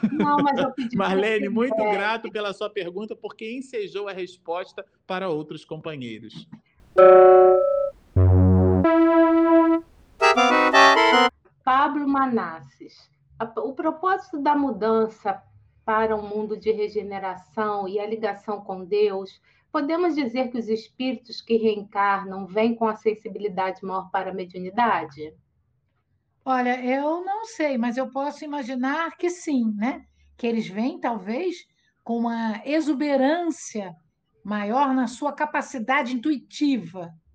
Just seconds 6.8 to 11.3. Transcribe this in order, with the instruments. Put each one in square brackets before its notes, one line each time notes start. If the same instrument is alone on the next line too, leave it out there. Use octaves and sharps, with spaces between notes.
[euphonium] F#4 [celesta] C#5 D5 E6
[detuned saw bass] F#2
E4
[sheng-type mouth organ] G4 G#4 A#4 E5 E6
B3 C4 F5 D6
C4 D#4 F#4 B4
C#4 G4 D#5 E5 A5
E4 A4 A#4 B5 C6
B3 C4 A#4 C6 F#6